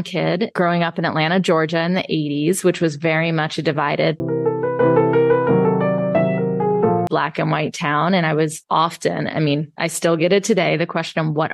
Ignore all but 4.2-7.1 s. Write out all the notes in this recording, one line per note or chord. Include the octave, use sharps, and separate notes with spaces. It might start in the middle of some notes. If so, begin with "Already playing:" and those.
Already playing: C3 E3
A#4
A4
B4
C3 E3 B4
A4
A#4
B4
C3 D#3 F#3 A#4
A4
D5
D5
C3 D#3 F#3 E5
A#4
G#4
A#2 F3 A4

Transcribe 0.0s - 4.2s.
kid growing up in Atlanta, Georgia in the 80s, which was very much a divided